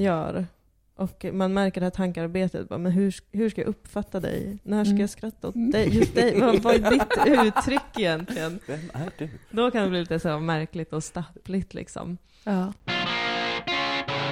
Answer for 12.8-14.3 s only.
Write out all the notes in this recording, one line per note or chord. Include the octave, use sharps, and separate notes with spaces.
B1 F4
F3 A#3
C#4 F4
A2 C#3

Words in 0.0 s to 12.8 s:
gör. Och man märker det här tankearbetet, bara, men hur, hur ska jag uppfatta dig? När ska Mm. jag skratta åt dig? Just dig? Vad, vad är ditt uttryck egentligen? Vem är du? Då kan det bli lite så märkligt och stappligt liksom. Ja.